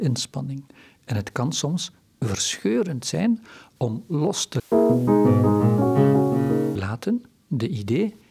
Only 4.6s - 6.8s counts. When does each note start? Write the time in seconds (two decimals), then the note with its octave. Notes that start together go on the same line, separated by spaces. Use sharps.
4.72 A#3 E4 G#4
4.89 B2
5.07 G#3 D#4 G#4
5.24 G#2 B2
5.43 G#3 D#4 G#4
5.60 A#2 G#3
5.78 C#4 F#4
5.95 C#3 G#3
6.14 C#4 F#4
6.31 A#2 C#3
6.49 A#3 D#4 G#4